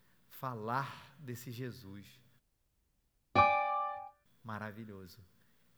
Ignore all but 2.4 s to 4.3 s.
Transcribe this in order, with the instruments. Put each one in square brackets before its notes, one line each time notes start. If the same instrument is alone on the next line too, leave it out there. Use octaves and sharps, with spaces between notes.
[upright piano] D5 D6 [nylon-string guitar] G5 G#5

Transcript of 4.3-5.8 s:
maravilhoso.